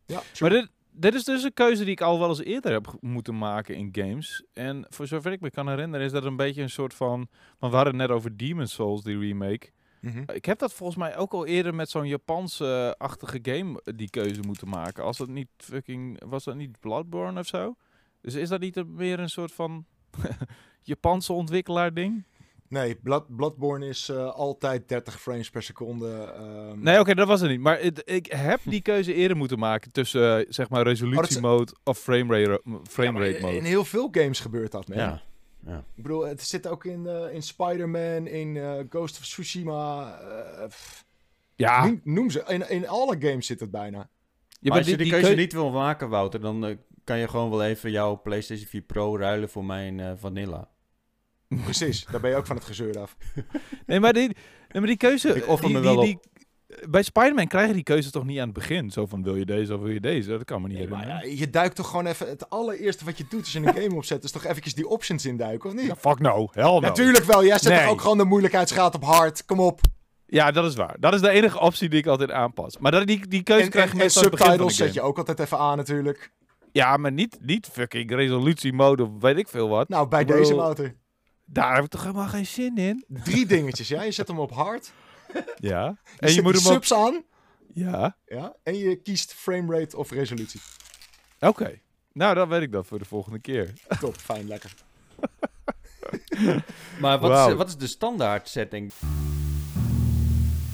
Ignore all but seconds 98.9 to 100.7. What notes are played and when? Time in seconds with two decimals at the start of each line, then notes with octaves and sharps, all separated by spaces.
99.03 D2
99.76 D#2 A#2 C#3 F#3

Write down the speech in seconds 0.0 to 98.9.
Maar dit, dit is dus een keuze die ik al wel eens eerder heb moeten maken in games. En voor zover ik me kan herinneren is dat een beetje een soort van... Want we hadden het net over Demon's Souls, die remake. Mhm. Ik heb dat volgens mij ook al eerder met zo'n Japanse-achtige game eh, die keuze moeten maken. Als dat niet fucking... Was dat niet Bloodborne of zo? Dus is dat niet meer een soort van Japanse ontwikkelaar ding? Nee, Blood, Bloodborne is eh, altijd 30 frames per seconde. ehm. Nee, oké, dat was het niet. Maar het- ik heb die keuze eerder moeten maken tussen, eh, zeg maar, resolutiemode of framerate Ja, frame maar rate in, mode. in heel veel games gebeurt dat, man. Ja. Ik bedoel, het zit ook in, eh, in Spider-Man, in eh, Ghost of Tsushima. eh, Ja, noem, noem ze. In, in alle games zit het bijna. Ja, maar als je die, keuze keu- niet wil maken, Wouter, dan eh, kan je gewoon wel even jouw PlayStation 4 Pro ruilen voor mijn eh, Vanilla. Precies, daar ben je ook van het gezeur af. Nee, maar die, nee, maar die keuze... Ik offer die, me wel die, die- Bij Spider-Man krijg je die keuze toch niet aan het begin? Zo van, wil je deze of wil je deze? Dat kan me niet Nee, maar herinneren. ja, je duikt toch gewoon even... Het allereerste wat je doet als je een game opzet... is toch eventjes die options induiken, of niet? Ja, fuck no. Hell no. Natuurlijk wel. Jij zet Nee. toch ook gewoon de moeilijkheidsgraad op hard. Kom op. Ja, dat is waar. Dat is de enige optie die ik altijd aanpas. Maar dat, die, die keuze En, krijg en, je en meestal de subtitles zet je ook altijd even aan natuurlijk. Ja, maar niet, niet fucking resolutiemode of weet ik veel wat. Nou, bij Ik deze bedoel- motor. Daar heb ik toch helemaal geen zin in? Drie dingetjes, ja. Je zet hem op hard. Ja. Je En je moet hem subs aan. Ja. Ja. En je kiest framerate of resolutie. Oké. Nou, dan weet ik dat voor de volgende keer. Top, fijn, lekker. Maar wat, is, wat is de standaard setting?